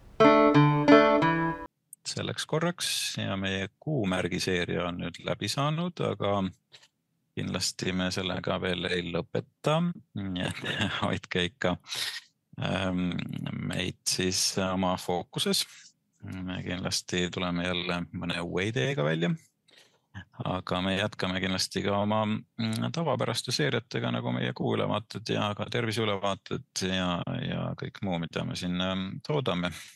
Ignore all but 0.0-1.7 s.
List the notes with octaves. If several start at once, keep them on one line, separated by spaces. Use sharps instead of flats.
A3 D4
D3
A3 D4
E3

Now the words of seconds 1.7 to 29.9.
selleks korraks ja meie kuumärgiseeria on nüüd läbi saanud, aga kindlasti me sellega veel ei lõpeta. nii et hoidke ikka ähm, meid siis oma fookuses. me kindlasti tuleme jälle mõne uue ideega välja aga me jätkame kindlasti ka oma mm, tavapäraste seeriatega nagu meie kuuülevaated ja ka terviseülevaated ja, ja kõik muu, mida me siin ähm, toodame.